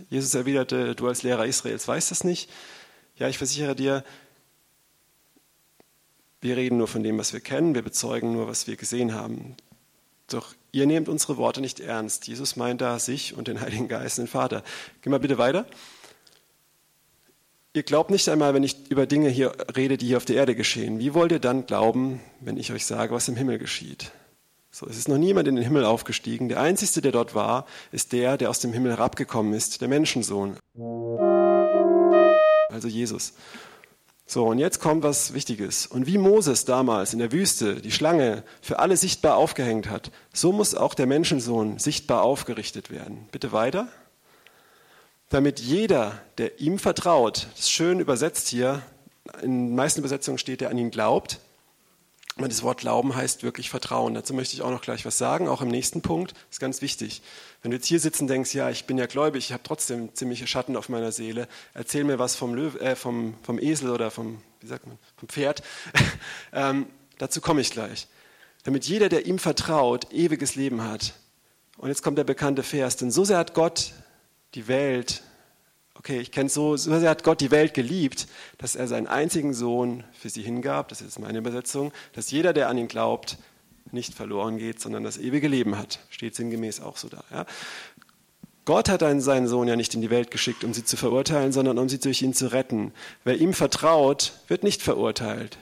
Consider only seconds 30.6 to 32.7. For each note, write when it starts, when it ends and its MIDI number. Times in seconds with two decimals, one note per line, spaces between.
30.78 31.17 46
31.18 31.62 55
31.18 31.62 65
31.18 31.83 75
31.73 32.30 55
31.73 32.30 64
31.73 32.30 65
32.13 32.65 75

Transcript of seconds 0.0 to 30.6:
Jesus erwiderte, du als Lehrer Israels weißt das nicht. Ja, ich versichere dir, wir reden nur von dem, was wir kennen, wir bezeugen nur, was wir gesehen haben. Doch ihr nehmt unsere Worte nicht ernst. Jesus meint da sich und den Heiligen Geist, den Vater. Geh mal bitte weiter. Ihr glaubt nicht einmal, wenn ich über Dinge hier rede, die hier auf der Erde geschehen. Wie wollt ihr dann glauben, wenn ich euch sage, was im Himmel geschieht? So, es ist noch niemand in den Himmel aufgestiegen. Der Einzige, der dort war, ist der, der aus dem Himmel herabgekommen ist, der Menschensohn,